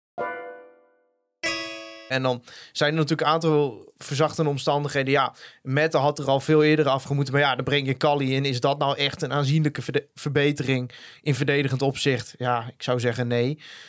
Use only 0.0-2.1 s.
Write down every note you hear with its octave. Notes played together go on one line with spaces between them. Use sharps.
B4 D5 F5
E4 C#5 D#6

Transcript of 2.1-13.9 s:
En dan zijn er natuurlijk een aantal verzachtende omstandigheden. Ja, Mette had er al veel eerder afgemoeten. Maar ja, dan breng je Kali in. Is dat nou echt een aanzienlijke verbetering in verdedigend opzicht? Ja, ik zou zeggen nee.